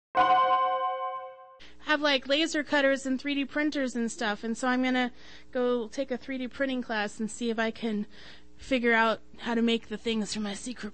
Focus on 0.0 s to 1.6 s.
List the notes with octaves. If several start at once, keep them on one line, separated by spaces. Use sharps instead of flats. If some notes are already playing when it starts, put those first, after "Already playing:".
C5 F#5 C6